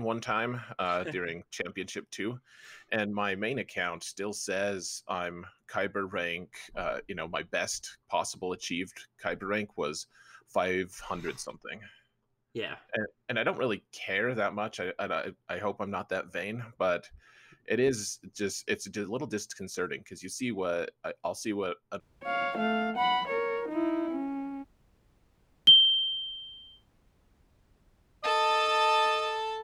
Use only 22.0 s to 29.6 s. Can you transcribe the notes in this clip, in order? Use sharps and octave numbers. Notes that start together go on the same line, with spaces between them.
C#5 F5
A3 F5
F#5 B5
A#4 C#5
D#4 E4
C#4
G7
A4 D#5 A5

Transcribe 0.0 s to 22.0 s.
one time uh, during Championship two, and my main account still says I'm Kyber rank. Uh, you know, my best possible achieved Kyber rank was five hundred something, Yeah. and, and I don't really care that much. I, I I hope I'm not that vain, but it is just it's a little disconcerting because you see what I'll see what an